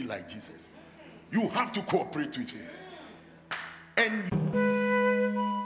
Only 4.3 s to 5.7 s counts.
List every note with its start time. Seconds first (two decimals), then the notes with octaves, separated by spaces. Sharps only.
4.32 D#3 F#3 G3
4.53 G#3 B4
5.36 B5